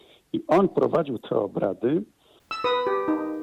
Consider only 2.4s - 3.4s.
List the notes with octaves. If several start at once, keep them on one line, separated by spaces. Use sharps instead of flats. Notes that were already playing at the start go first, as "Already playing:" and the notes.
E6
B4 D#6
G4
D#4